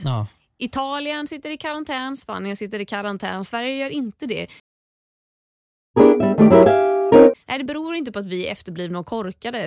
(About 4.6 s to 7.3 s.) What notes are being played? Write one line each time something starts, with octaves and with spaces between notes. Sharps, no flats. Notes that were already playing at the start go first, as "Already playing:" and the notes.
B3 D4 E4 G4 G#4 A#4
G3 E5
D#3 A3 G4 D5
F#3 E4 G4 A#4 E5
G4 E5 F5 G#5
C4 C#4 D#4 F4 A#4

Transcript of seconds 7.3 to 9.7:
Nej, det beror inte på att vi är efterblivna och korkade.